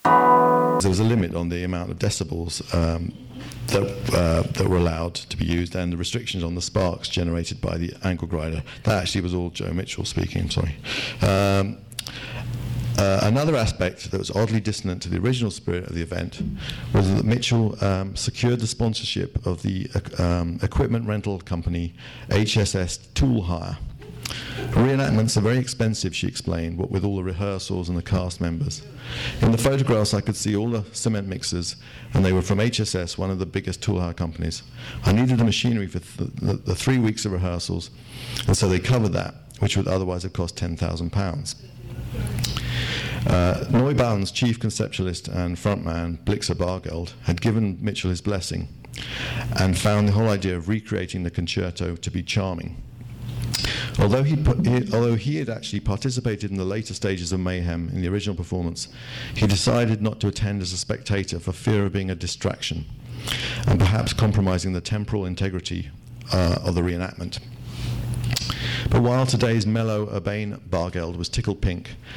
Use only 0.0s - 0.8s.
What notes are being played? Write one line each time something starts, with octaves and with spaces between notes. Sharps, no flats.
D3 E3 F#3 B3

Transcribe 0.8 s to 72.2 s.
there was a limit on the amount of decibels um, that, uh, that were allowed to be used and the restrictions on the sparks generated by the angle grinder. That actually was all Jo Mitchell speaking, sorry. Um, Uh, another aspect that was oddly dissonant to the original spirit of the event was that Mitchell um, secured the sponsorship of the uh, um, equipment rental company HSS Tool Hire. Reenactments are very expensive, she explained, what with all the rehearsals and the cast members. In the photographs, I could see all the cement mixers, and they were from HSS, one of the biggest tool hire companies. I needed the machinery for th- the, the three weeks of rehearsals, and so they covered that, which would otherwise have cost £10,000. Uh, Neubauten's chief conceptualist and frontman, Blixa Bargeld, had given Mitchell his blessing and found the whole idea of recreating the concerto to be charming. Although he, although he had actually participated in the later stages of Mayhem in the original performance, he decided not to attend as a spectator for fear of being a distraction and perhaps compromising the temporal integrity uh, of the reenactment. But while today's mellow, urbane Bargeld was tickled pink,